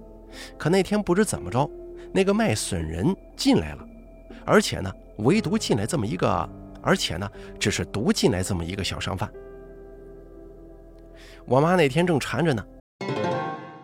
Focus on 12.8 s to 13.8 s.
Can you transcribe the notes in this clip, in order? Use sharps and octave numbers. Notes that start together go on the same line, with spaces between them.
G3
D3
G#2
F3
D#3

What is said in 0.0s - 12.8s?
可那天不知怎么着，那个卖笋人进来了，而且呢，唯独进来这么一个，而且呢，只是独进来这么一个小商贩。我妈那天正馋着呢，